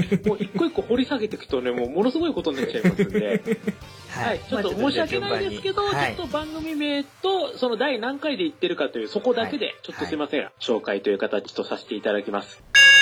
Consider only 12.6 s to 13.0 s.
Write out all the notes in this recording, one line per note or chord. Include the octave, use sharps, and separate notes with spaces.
G#6 C#7 F7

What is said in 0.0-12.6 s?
もう一個一個掘り下げていくとね、もうものすごいことになっちゃいますんで、はい。ちょっと申し訳ないですけど、はいちょっと番組名と、その第何回で言ってるかという、そこだけで、ちょっとすいません、紹介という形とさせていただきます。